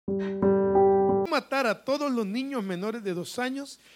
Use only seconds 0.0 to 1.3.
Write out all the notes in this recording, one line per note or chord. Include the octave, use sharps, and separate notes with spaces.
G3
G3
G4
G3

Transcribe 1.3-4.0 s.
matar a todos los niños menores de dos años